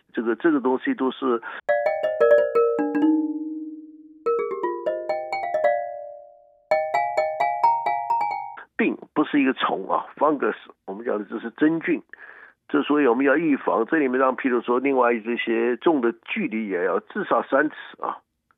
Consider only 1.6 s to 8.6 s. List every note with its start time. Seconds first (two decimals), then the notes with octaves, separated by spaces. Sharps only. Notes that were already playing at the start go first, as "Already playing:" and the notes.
1.69 D5 F5
1.86 D#5 G5
2.03 C5 D#5
2.21 A#4 D5
2.31 D5
2.38 C5
2.55 A#4
2.79 D4
2.95 D4
3.02 D#4
4.26 A#4
4.39 G#4
4.51 G4
4.63 F4
4.86 C5 D#5
5.09 D#5 G5
5.32 G5
5.43 F5
5.54 D#5
5.64 D5 F5
6.71 D#5 G5
6.94 F5 G#5
7.17 D#5 G5
7.40 F5 G#5
7.63 G5 A#5
7.86 F5 G#5
8.10 A#5
8.21 G#5
8.31 G5